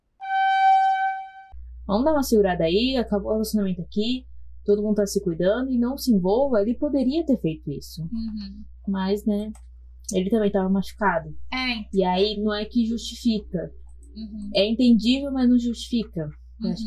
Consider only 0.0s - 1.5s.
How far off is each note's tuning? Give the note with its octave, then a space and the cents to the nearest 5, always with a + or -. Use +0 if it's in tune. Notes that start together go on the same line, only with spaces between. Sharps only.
G5 -30